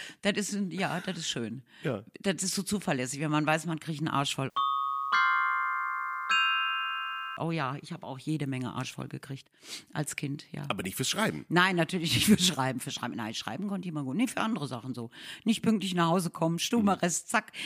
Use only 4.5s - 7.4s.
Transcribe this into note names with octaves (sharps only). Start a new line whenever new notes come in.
C#6 D#6
C6 D6 F6 G6 A6 C7
E6 G6 G#6 D#7 F7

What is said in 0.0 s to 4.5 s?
Das ist, ja, das ist schön. Ja. Das ist so zuverlässig, wenn man weiß, man kriegt einen Arsch voll.